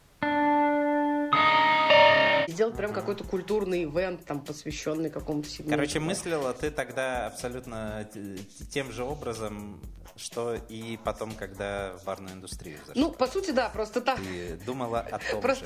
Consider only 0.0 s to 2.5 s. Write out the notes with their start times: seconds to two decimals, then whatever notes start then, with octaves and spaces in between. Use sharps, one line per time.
0.23 D4
1.33 C#3 D#4 D#6
1.90 D5 D#5 A#5